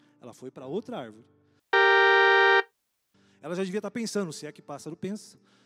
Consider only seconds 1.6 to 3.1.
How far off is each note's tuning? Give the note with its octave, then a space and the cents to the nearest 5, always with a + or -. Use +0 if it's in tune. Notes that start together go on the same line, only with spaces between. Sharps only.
G4 +0 A#4 -5